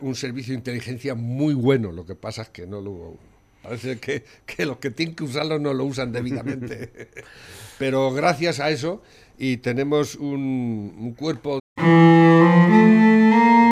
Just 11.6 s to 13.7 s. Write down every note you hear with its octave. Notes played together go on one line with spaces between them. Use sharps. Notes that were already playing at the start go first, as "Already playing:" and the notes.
E3
F3
A3
A#3